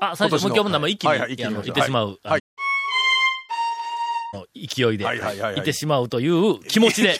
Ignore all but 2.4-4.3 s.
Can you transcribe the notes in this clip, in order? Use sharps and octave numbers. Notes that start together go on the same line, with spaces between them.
C#6
C6
A#5
A#5